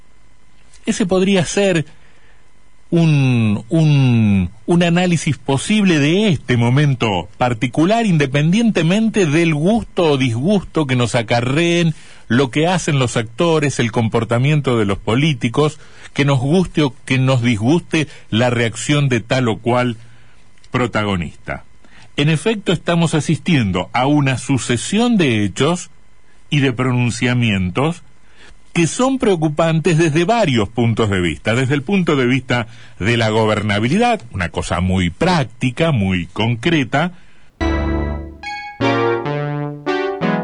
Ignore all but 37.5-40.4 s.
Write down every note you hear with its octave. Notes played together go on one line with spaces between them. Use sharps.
G1 D2 E4 B6
G#5 C#7
A#2 C#4 F4 G4 A#4 D6
D3
D4 F#4 G4
E3 F#3 G#3 B3